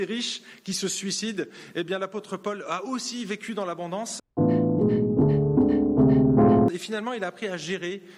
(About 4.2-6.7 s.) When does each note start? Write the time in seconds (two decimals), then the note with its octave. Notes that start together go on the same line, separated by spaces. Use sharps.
4.37 A2 E3 B3 D4 F4
4.77 B1 A2 G#3
5.17 D2 D3 A3 D4 G#4
5.57 D2 D3 G#3 C4
5.97 D2 C3 G#3
6.37 B1 A2 G#3 C4 F4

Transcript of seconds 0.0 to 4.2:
riches qui se suicident. Eh bien, l'apôtre Paul a aussi vécu dans l'abondance,